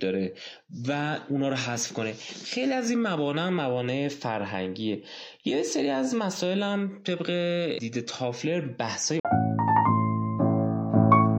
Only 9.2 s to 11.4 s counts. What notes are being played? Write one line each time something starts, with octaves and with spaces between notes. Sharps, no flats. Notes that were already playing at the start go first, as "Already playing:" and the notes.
F5
A1 A2 F#5
A#5
A5
A#5
A1 A2 C6
A1 A2
A1 A2
C#6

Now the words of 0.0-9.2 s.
داره و اونا رو حذف کنه. خیلی از این موانع موانع فرهنگیه. یه سری از مسائل هم طبق دید تافلر بحثای